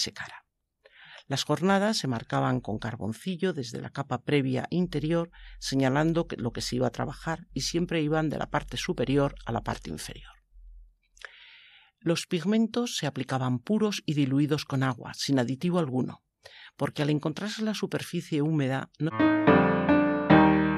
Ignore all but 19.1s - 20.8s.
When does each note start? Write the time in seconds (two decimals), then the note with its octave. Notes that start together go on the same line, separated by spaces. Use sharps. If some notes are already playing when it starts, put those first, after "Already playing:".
Already playing: A2
19.19 D#4
19.47 F2 D3 G3 D4
19.89 D4
20.30 D#2 D#3 G3 D#4